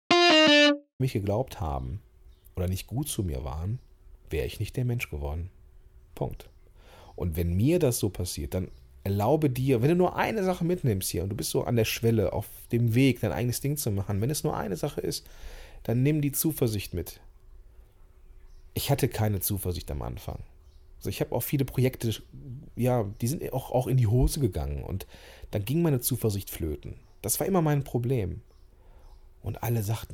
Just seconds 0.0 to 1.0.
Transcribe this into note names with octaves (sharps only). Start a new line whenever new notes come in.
F4
D#4
D4